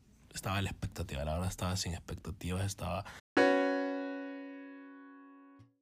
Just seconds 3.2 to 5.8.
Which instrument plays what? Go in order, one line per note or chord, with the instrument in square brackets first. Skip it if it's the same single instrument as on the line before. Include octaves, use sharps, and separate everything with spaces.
[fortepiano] C#4 F#4 B4 C#5